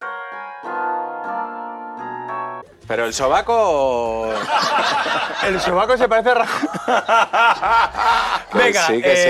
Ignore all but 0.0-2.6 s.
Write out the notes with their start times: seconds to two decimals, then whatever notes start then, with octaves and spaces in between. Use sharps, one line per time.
0.01 A#4 C5 C#5 F#5
0.32 G#5 B5
0.63 D#3 F3 B3 F4
1.24 A#3 D4 A4 D5
1.97 B2 G#4 A#5
2.28 A4 C#5 E5 G5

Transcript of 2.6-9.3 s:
Pero el sobaco. El sobaco se parece a Rajoy. Pues Venga, sí, que